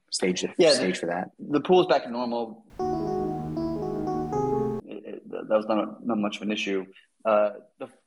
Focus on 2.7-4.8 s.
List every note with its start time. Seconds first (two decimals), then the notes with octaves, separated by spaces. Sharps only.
2.79 D#2 F#4
2.93 E4
2.99 G#3
3.07 F#4
3.18 D#3
3.37 D#2
3.56 D#2 E4
3.75 G#3
3.82 F#4
3.94 D#3
4.07 F#4
4.13 D#2
4.32 C3 G#4
4.51 A3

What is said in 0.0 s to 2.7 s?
stage yeah, stage for that? The pool is back to normal.